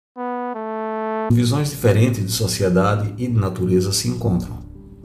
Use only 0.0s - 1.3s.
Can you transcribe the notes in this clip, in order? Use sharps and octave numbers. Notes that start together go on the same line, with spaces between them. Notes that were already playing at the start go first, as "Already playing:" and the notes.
B3
A3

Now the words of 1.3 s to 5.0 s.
visões diferentes de sociedade e de natureza se encontram.